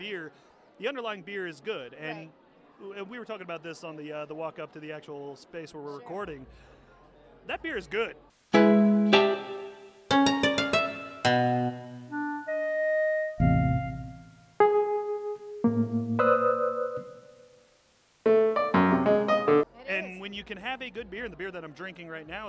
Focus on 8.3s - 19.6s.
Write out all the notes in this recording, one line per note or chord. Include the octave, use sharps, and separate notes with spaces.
G#3 E4 B4
G4 D5 E5 G5 A5
C#4
A#5
D5
F5
E5
B2
D4
D#5
A1 E2 C3 F5
G#4
A2 A#3
B4 C5 D5 D#6 E6 F#6
A3
D5
F#2
C3
G#3
D#5
D3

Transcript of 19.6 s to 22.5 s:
It and is. when you can have a good beer, and the beer that I'm drinking right now